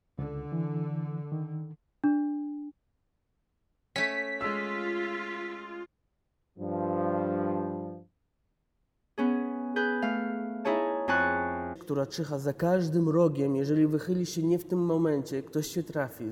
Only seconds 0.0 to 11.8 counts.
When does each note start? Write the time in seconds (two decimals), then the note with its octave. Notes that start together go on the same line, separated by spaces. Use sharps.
0.19 C#2 D3
0.52 E3
1.32 D#3
2.04 D4
3.96 A3 C#4 B6
4.41 G#3 F4 E6
6.58 G2 F3
9.18 B3 C#4 G#4
9.76 G#4 B4 G6
10.02 A3 F5
10.65 D#4 E4 G#4 C#5 A5
11.08 F2 E4 G#5 A5 C#6 F#6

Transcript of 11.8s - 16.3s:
która czyha za każdym rogiem. Jeżeli wychyli się nie w tym momencie, ktoś się trafi,